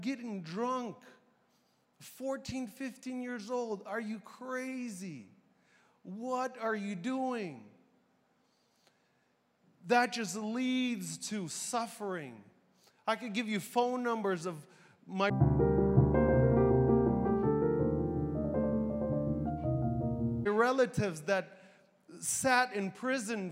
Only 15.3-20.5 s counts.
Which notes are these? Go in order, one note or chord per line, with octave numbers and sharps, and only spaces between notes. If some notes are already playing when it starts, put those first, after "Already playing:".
Already playing: C3 G3 G4
D2
G3 A#4
G3
D2
A#3 C5
C3 C5
A#4
A#3
G4
C3 G4
A#3 G4
G3 G4
A3 G4
D3 A4
F3 A#4
D#2 C5
F3
D3
A3 D#5
D5
A3 C5
D5
A3
A3 D5
C5
D3 D5
D#2
A#3 F5
C2 D#5
A#2 F5
A#3 D#5
A#2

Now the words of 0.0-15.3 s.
getting drunk. 14, 15 years old. Are you crazy? What are you doing? That just leads to suffering I could give you phone numbers of my